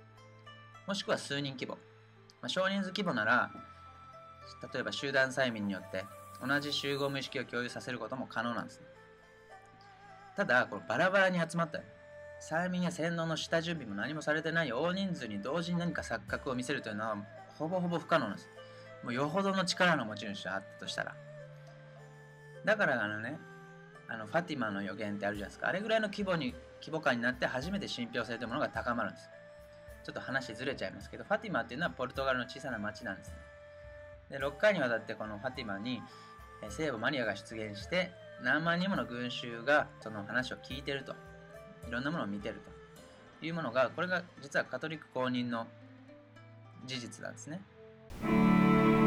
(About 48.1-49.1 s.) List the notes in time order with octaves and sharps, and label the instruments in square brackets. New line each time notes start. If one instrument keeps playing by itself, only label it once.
[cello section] D3 F#3 A3 E4